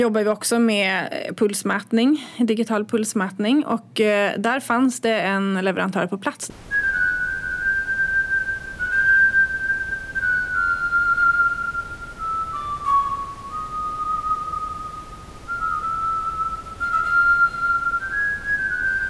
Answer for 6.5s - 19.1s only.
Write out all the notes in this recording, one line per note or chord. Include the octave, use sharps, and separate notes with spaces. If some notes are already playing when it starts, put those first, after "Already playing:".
G#6
G6
F#6
G6
F#6
G6
F#6
G6
G6
F#6
F6
E6
D6
C#6
D#6
F6
E6
D#6
E6
F6
E6
F6
G6
G#6
G#6
G6
F#6
G6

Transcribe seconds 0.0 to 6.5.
jobbar vi också med eh, pulsmätning, digital pulsmätning och eh, där fanns det en leverantör på plats